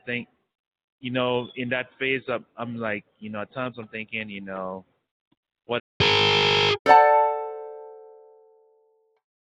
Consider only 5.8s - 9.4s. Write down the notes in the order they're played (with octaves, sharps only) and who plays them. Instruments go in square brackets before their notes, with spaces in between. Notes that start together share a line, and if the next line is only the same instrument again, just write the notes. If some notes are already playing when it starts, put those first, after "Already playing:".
[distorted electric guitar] G#4 A#4
[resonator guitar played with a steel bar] A4 C5 D5 F#5 A5